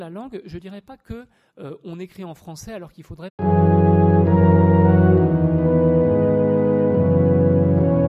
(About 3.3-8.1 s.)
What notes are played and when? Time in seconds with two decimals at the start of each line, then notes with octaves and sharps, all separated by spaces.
3.39 F#2 E3 G#4
4.26 F#2 E3 A#4
4.56 A#4
4.85 F#4
5.15 E2 D#3
5.58 B3
6.02 G#2 D#3
6.90 F#2 C#3 E3
7.78 E2 B2 C#4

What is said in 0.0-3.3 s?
la langue, je dirais pas que euh, on écrit en français alors qu'il faudrait